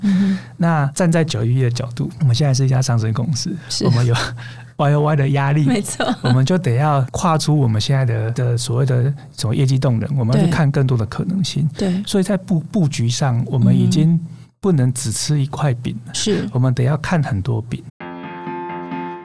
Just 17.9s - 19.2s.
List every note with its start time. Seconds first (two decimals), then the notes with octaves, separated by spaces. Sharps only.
18.00 F2
18.23 F3
18.47 F3
18.69 F2
18.91 F3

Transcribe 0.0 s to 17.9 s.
嗯，那站在九一的角度，我们现在是一家上市公司，我们有 Y O Y 的压力，没错，我们就得要跨出我们现在的的所谓的什么业绩动能，我们要去看更多的可能性。对，所以在布布局上，我们已经不能只吃一块饼，是我们得要看很多饼。